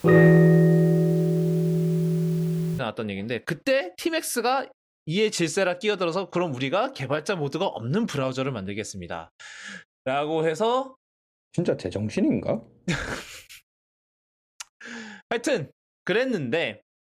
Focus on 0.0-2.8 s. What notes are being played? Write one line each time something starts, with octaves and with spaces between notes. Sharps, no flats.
E3 F#4 G#4 D5 D#6 A#6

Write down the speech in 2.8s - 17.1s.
나왔던 얘기인데 그때 티맥스가 이에 질세라 끼어들어서 그럼 우리가 개발자 모드가 없는 브라우저를 만들겠습니다. 라고 해서 진짜 제정신인가? 하여튼 그랬는데